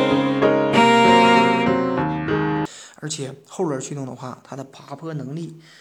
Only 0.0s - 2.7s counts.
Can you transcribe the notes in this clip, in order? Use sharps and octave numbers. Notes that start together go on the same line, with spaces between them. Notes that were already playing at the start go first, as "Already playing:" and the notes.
Already playing: C#3 G#3 C4 D#4 A#4 C5 C#5
C#3
G#3 D#4 A#4 C#5
C3 A#3 A#4
F#3 C4
C3
F#3 C4
D#2
D#3 G#3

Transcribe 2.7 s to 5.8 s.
而且后轮驱动的话，它的爬坡能力